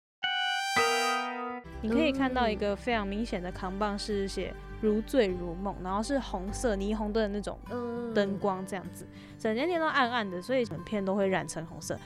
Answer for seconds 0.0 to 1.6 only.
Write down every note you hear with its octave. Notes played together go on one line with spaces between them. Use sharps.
F#5 G5
B3 A#4 E5 F5 D#6 B6